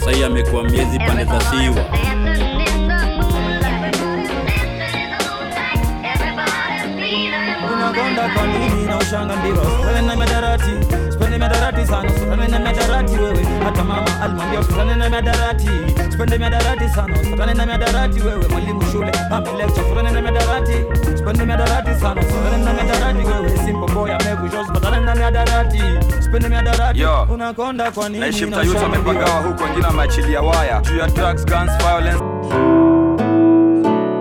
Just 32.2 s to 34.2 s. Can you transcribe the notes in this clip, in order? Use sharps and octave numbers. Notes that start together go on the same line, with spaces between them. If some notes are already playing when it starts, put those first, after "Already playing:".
Already playing: G2 D3 F#3 A3
E2 C3 E3
A2 E3 B3
B2 F#3 A3 D4